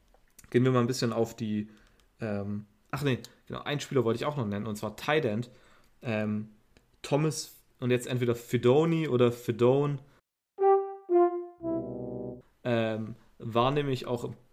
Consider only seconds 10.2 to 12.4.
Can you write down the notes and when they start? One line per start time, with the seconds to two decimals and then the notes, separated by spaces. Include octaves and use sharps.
10.59 G4
11.10 F4
11.60 C2 B2 G3 E4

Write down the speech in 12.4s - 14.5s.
ähm, war nämlich auch im